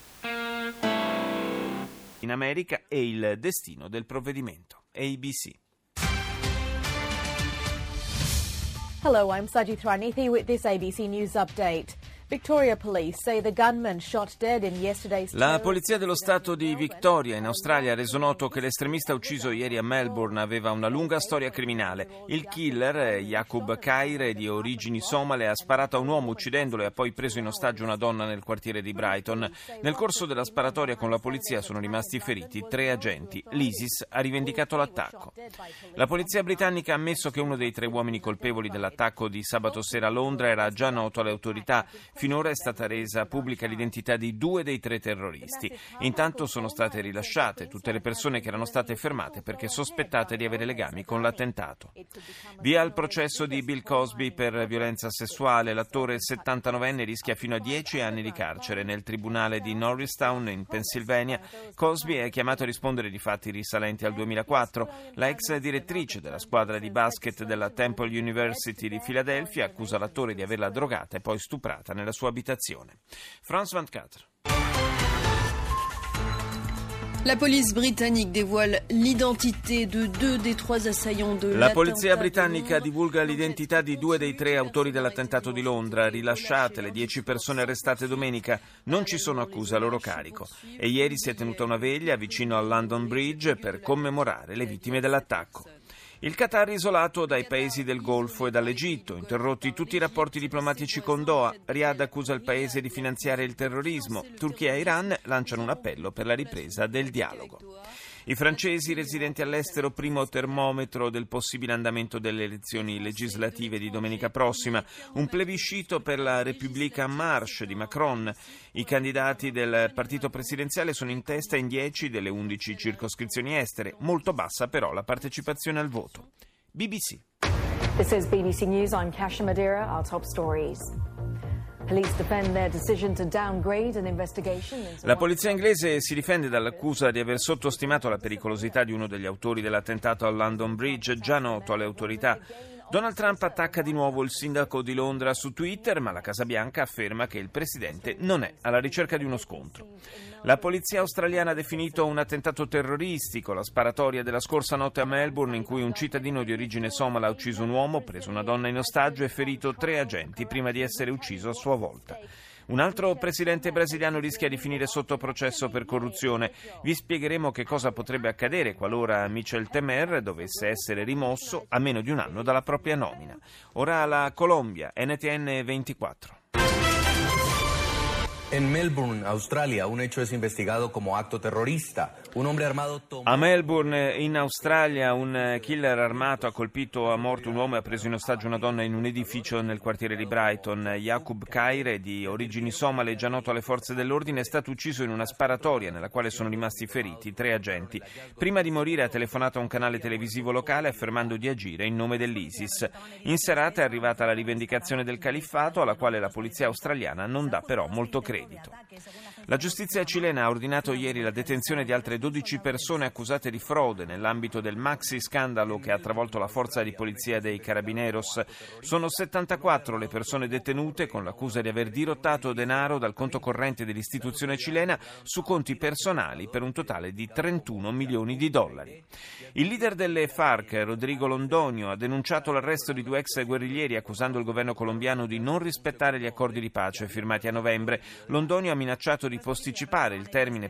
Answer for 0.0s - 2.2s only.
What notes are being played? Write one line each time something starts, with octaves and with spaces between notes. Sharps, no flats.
A#3
G2 C3 A3 E4 B4 C#5